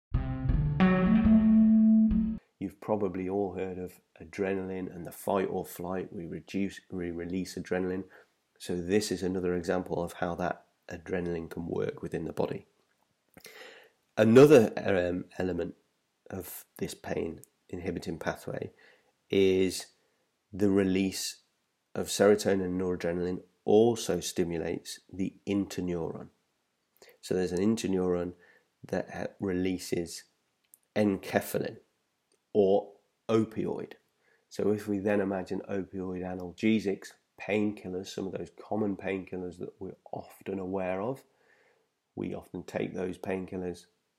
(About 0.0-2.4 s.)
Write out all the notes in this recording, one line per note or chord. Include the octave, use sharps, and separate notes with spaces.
C3
C3
D3
F#3
A3
G3
A3
F#3